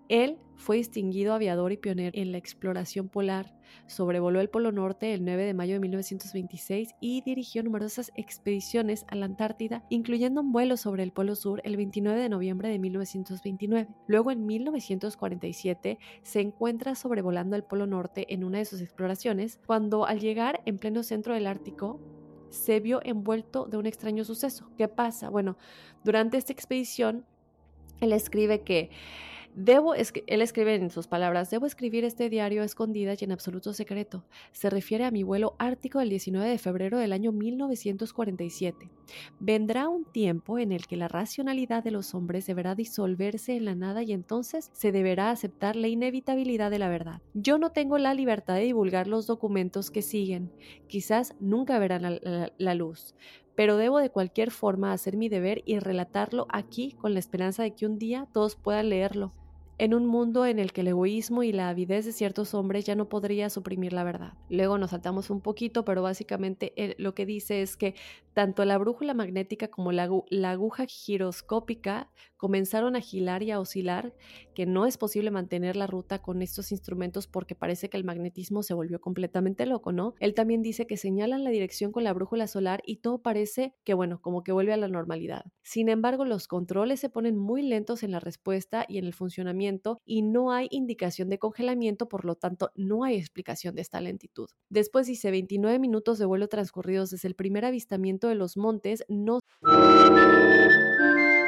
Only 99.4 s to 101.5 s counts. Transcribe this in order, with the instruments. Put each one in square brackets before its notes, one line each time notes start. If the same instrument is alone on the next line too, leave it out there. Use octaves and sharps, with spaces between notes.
[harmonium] F#2 A2 D#3 [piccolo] E6
[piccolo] A6
[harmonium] D4 F4 [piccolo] G6
[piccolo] C7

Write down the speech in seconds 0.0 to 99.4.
Él fue distinguido aviador y pionero en la exploración polar, sobrevoló el Polo Norte el 9 de mayo de 1926 y dirigió numerosas expediciones a la Antártida, incluyendo un vuelo sobre el Polo Sur el 29 de noviembre de 1929. Luego, en 1947, se encuentra sobrevolando el Polo Norte en una de sus exploraciones, cuando al llegar en pleno centro del Ártico, se vio envuelto de un extraño suceso. ¿Qué pasa? Bueno, durante esta expedición él escribe que Debo, él escribe en sus palabras, debo escribir este diario a escondidas y en absoluto secreto. Se refiere a mi vuelo ártico del 19 de febrero del año 1947. Vendrá un tiempo en el que la racionalidad de los hombres deberá disolverse en la nada y entonces se deberá aceptar la inevitabilidad de la verdad. Yo no tengo la libertad de divulgar los documentos que siguen. Quizás nunca verán la, la luz, pero debo de cualquier forma hacer mi deber y relatarlo aquí con la esperanza de que un día todos puedan leerlo en un mundo en el que el egoísmo y la avidez de ciertos hombres ya no podría suprimir la verdad. Luego nos saltamos un poquito, pero básicamente lo que dice es que tanto la brújula magnética como la, aguja giroscópica comenzaron a girar y a oscilar, que no es posible mantener la ruta con estos instrumentos porque parece que el magnetismo se volvió completamente loco, ¿no? Él también dice que señalan la dirección con la brújula solar y todo parece que, bueno, como que vuelve a la normalidad. Sin embargo, los controles se ponen muy lentos en la respuesta y en el funcionamiento y no hay indicación de congelamiento, por lo tanto no hay explicación de esta lentitud. Después dice 29 minutos de vuelo transcurridos desde el primer avistamiento de los montes, no